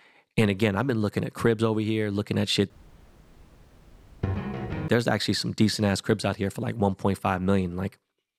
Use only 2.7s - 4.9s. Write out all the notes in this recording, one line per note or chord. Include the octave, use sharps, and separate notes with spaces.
F#2
C2 F#3 G#3
C2 A#2
G1 E2 B2 D#3